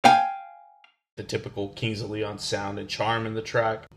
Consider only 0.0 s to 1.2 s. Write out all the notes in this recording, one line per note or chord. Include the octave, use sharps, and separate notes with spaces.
F5 G5 G#5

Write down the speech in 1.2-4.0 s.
the typical Kings of Leon sound and charm in the track.